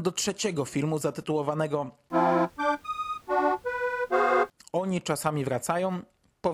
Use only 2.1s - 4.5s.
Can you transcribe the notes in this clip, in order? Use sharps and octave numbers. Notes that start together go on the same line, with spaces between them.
F3 C4 E4 F4
D4 D6 G6
D#6
D4 F#4
B4
B3 F#4 G#4 C5 F5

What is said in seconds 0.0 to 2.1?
do trzeciego filmu zatytułowanego